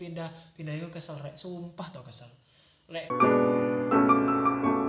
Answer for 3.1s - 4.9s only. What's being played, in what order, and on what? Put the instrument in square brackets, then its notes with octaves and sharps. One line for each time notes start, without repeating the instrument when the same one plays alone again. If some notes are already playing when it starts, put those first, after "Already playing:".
Already playing: [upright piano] B2 B3 D4 C#6
B2 G#3 B3 D4 D6
C#2 B2 A3 C#4 E6
D6
E6
D6
C#2 B2 A3 C#4 C#6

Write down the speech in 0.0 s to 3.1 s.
pindah. Pindah itu kesel rek. Sumpah tau kesel. Lek